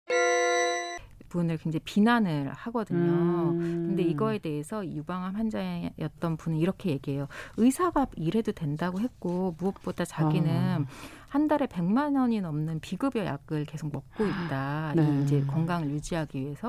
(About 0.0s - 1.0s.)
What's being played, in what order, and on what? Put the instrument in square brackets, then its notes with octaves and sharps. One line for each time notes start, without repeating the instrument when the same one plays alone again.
[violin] F4 B6 [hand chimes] B4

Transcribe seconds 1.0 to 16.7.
분을 굉장히 비난을 하거든요. 음. 근데 이거에 대해서 유방암 환자였던 분은 이렇게 얘기해요. 의사가 일해도 된다고 했고 무엇보다 자기는 아. 한 달에 백만 원이 넘는 비급여 약을 계속 먹고 있다. 네. 이제 건강을 유지하기 위해서.